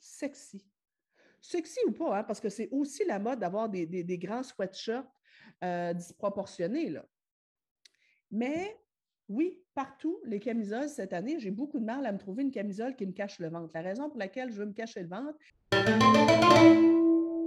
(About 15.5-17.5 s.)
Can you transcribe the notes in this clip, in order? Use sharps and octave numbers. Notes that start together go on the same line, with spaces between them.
G3
A3
C4
D4
E4
F4
D4
E4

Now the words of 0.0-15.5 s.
sexy. Sexy ou pas, hein, parce que c'est aussi la mode d'avoir des, grands sweatshirts euh, disproportionnés. Mais oui, partout, les camisoles cette année, j'ai beaucoup de mal à me trouver une camisole qui me cache le ventre. La raison pour laquelle je veux me cacher le ventre,